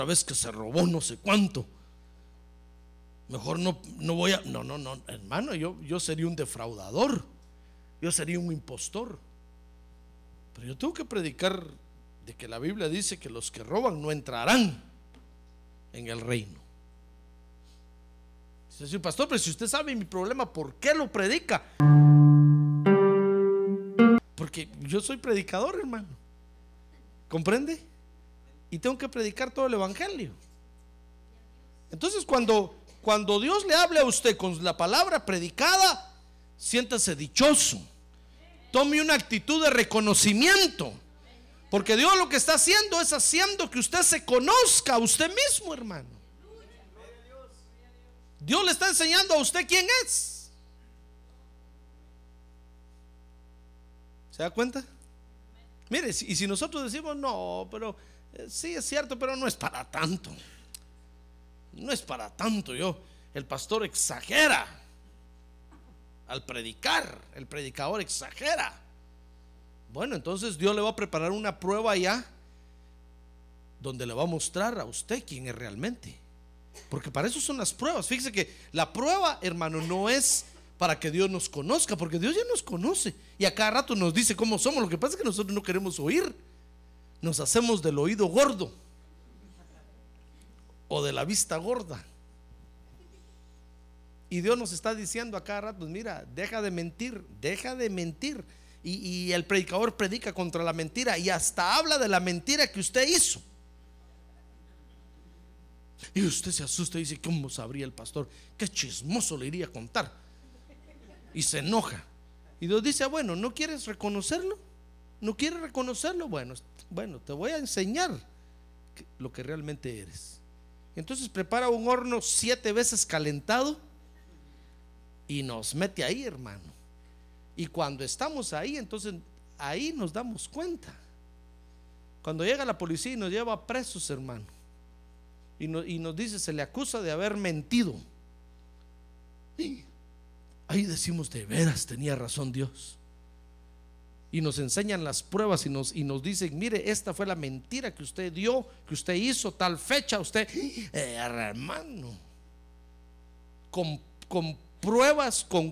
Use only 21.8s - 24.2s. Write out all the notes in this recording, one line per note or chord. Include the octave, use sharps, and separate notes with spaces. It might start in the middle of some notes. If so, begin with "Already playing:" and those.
Already playing: D3
G3
A#3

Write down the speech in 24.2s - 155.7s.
Porque yo soy predicador, hermano. ¿Comprende? Y tengo que predicar todo el evangelio. Entonces, cuando, cuando Dios le hable a usted con la palabra predicada, siéntase dichoso. Tome una actitud de reconocimiento. Porque Dios lo que está haciendo es haciendo que usted se conozca a usted mismo, hermano. Dios le está enseñando a usted quién es. ¿Se da cuenta? Mire, y si nosotros decimos, no, pero eh, sí es cierto, pero no es para tanto. No es para tanto. Yo, el pastor exagera al predicar, el predicador exagera. Bueno, entonces Dios le va a preparar una prueba ya donde le va a mostrar a usted quién es realmente. Porque para eso son las pruebas. Fíjese que la prueba, hermano, no es para que Dios nos conozca, porque Dios ya nos conoce. Y a cada rato nos dice cómo somos. Lo que pasa es que nosotros no queremos oír. Nos hacemos del oído gordo o de la vista gorda. Y Dios nos está diciendo a cada rato, pues mira, deja de mentir, deja de mentir. Y, el predicador predica contra la mentira y hasta habla de la mentira que usted hizo. Y usted se asusta y dice, ¿cómo sabría el pastor? Qué chismoso le iría a contar. Y se enoja. Y Dios dice, "Ah, bueno, ¿no quieres reconocerlo? ¿No quieres reconocerlo? Bueno, bueno, te voy a enseñar lo que realmente eres. Entonces prepara un horno siete veces calentado y nos mete ahí, hermano. Y cuando estamos ahí, entonces ahí nos damos cuenta. Cuando llega la policía y nos lleva presos, hermano, y, nos dice, se le acusa de haber mentido. Ahí decimos, de veras tenía razón Dios. Y nos enseñan las pruebas y nos, y nos dicen, mire, esta fue la mentira que usted dio, que usted hizo tal fecha, usted, eh, hermano, con, con pruebas, con,